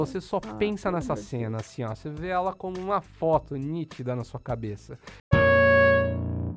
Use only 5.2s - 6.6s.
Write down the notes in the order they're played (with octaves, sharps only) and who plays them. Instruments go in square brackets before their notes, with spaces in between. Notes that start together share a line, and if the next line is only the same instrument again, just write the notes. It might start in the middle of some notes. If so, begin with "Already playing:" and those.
[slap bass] F2 A#2 A#3 [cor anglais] C#5